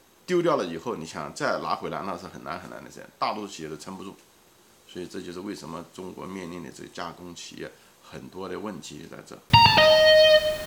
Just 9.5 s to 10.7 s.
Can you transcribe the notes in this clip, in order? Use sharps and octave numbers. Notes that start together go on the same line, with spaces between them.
A#5
A5
D#5